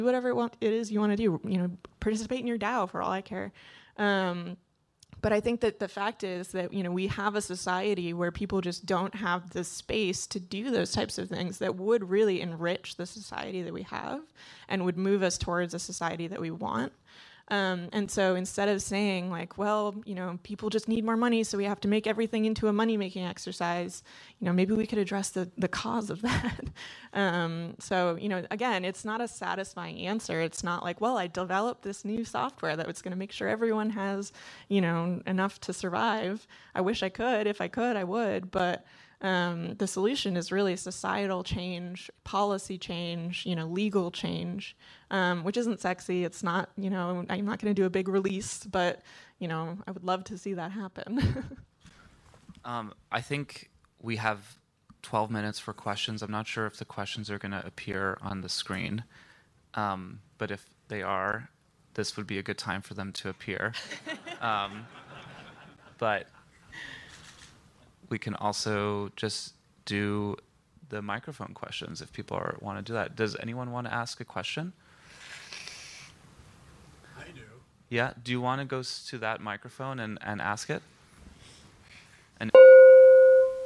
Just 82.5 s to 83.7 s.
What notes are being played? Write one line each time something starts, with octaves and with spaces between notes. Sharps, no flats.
C5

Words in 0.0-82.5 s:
whatever it, want, it is you want to do you know participate in your dao for all i care. Um, but I think that the fact is that you know we have a society where people just don't have the space to do those types of things that would really enrich the society that we have and would move us towards a society that we want. Um, and so instead of saying like, well, you know, people just need more money, so we have to make everything into a money making exercise, you know, maybe we could address the, the cause of that. um, so, you know, again, it's not a satisfying answer. It's not like, well, I developed this new software that was going to make sure everyone has, you know, enough to survive. I wish I could. If I could, I would. But um, the solution is really societal change, policy change, you know, legal change, um, which isn't sexy. It's not, you know, I'm not going to do a big release, but you know, I would love to see that happen. um, I think we have 12 minutes for questions. I'm not sure if the questions are going to appear on the screen, um, but if they are, this would be a good time for them to appear. Um, but we can also just do the microphone questions if people are, want to do that. Does anyone want to ask a question? I do. Yeah. Do you want to go to that microphone and, and ask it? And